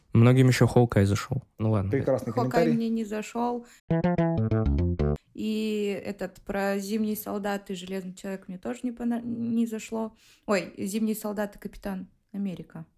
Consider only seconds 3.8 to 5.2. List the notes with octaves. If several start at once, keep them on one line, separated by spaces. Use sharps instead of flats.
E3
F3
E3
A2
A2
C#2
F2
D2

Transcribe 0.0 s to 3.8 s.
Многим еще Hawkeye зашел. Ну ладно. Прекрасный Hawkeye комментарий. мне не зашел.